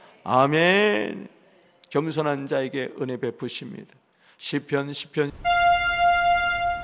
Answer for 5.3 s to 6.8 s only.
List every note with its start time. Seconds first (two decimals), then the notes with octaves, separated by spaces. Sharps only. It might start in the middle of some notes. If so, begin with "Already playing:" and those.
5.44 F5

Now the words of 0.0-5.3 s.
아멘. 겸손한 자에게 은혜 베푸십니다. 시편 10편